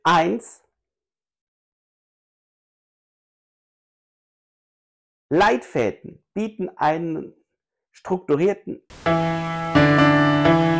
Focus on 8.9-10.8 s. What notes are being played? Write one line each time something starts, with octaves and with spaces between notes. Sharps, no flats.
E3 E4
D3 D4
D3 D4
E3 E4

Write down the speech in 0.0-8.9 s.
eins: Leitfäden bieten einen strukturierten